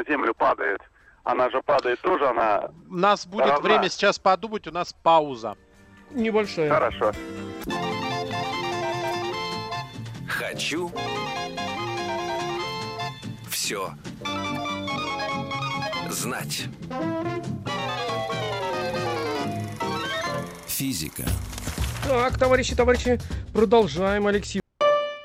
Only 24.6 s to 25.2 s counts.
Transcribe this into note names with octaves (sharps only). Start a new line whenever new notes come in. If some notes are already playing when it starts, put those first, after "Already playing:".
D5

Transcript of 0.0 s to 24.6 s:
землю падает. Она же падает тоже, она... У нас будет Равна. время сейчас подумать, у нас пауза. Небольшая. Хорошо. Хочу все знать. Физика. Так, товарищи, товарищи, продолжаем. Алексей